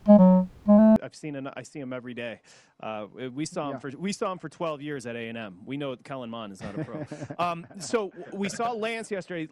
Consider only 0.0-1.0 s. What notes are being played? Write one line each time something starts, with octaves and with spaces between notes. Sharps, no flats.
G#3
F#3
G#3
A3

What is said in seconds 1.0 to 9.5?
I've seen him. I see him every day. Uh, we saw him yeah. for we saw him for 12 years at A and M. We know Kellen Mond is not a pro. um, so we saw Lance yesterday.